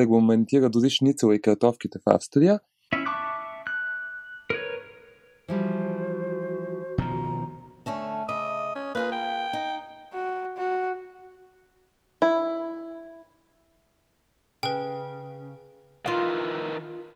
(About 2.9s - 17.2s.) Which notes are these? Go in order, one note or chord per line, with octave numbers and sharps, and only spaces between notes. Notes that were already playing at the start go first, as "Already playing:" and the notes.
C#4 E4 E5
E5 A5 C#6 D6 F#6
F#6
A#4 B4 C#5
E3 F3 G3 F#4 C5
B2 D#3 F3 A#5
D3 A3 C#4
C#3 D#5 E5
C#4
A#3 F4 G#4 B4
G5
D#4
F#4
F#4
E4
C#3 B4 G5
D#3 E3 F4 F5